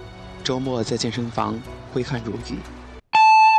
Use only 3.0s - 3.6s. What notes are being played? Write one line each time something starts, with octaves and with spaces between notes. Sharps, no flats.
A5